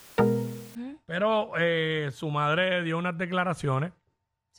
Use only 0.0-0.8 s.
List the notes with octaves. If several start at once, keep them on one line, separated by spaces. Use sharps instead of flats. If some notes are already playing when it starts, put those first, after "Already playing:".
B2 G#3 B3 A#4